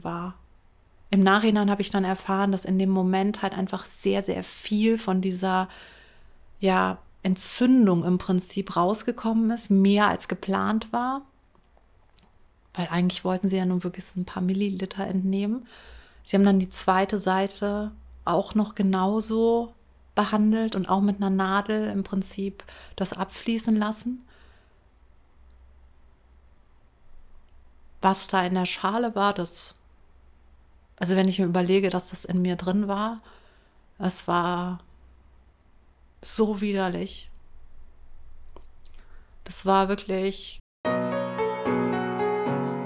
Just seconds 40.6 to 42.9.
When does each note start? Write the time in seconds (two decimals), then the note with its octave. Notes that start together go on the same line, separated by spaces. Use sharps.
40.85 B2 F#3 B3 D#5
41.12 C#5
41.38 A4
41.65 B2 F#3 B3 G#4
41.93 F#4
42.19 G#4
42.46 C#3 F#3 B3